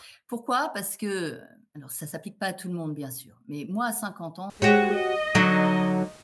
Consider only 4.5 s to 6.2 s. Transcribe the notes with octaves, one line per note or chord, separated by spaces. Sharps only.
G#3 F#4 G4 C#5
D#5
D3 F#3 D#4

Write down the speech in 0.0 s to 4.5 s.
Pourquoi? Parce que, alors ça s'applique pas à tout le monde bien sûr, mais moi à 50 ans,